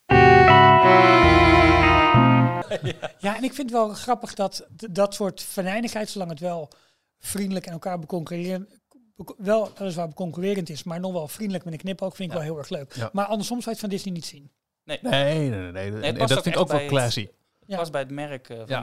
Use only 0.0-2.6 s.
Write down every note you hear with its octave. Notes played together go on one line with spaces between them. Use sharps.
E2 A2 C3 F#4 G4
G#2 C#3 E5 B5
B2 F#3 E4 F4
A#1 E2 D#3
D#4
B2 F3 A3 C4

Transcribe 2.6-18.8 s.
Ja, en ik vind het wel grappig dat d- dat soort venijnigheid, zolang het wel vriendelijk en elkaar beconcurreren, wel weliswaar beconcurrerend is, maar nog wel vriendelijk met een knipoog, vind ik Ja. wel heel erg leuk. Ja. Maar andersom zou je het van Disney niet zien. Nee, Nee, nee, nee. nee. En- en past dat ook vind ik ook wel het- classy. Het Ja. was bij het merk eh, van Ja.